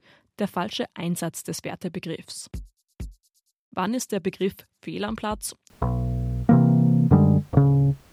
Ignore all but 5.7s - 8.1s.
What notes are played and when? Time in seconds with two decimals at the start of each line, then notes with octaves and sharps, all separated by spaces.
5.82 B1
6.49 C3 E3 A#3
7.11 F#2 D3 G3 G#3
7.53 D1 C#3